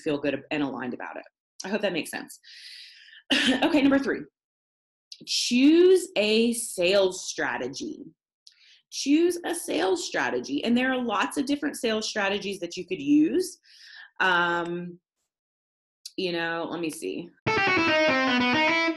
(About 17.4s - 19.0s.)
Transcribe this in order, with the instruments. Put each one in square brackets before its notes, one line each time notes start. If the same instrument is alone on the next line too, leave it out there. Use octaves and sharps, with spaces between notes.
[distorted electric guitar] A4
G4
F#4
E4
D#4
C4
B3
B3
D#4
E4